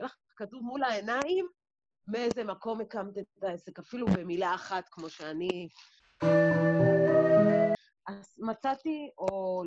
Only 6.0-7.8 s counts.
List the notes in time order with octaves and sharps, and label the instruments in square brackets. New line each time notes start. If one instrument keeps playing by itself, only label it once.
[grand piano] E3 [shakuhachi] D5
[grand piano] E3
C3
[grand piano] E3 [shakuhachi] D#5
[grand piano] G#3
[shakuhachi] E5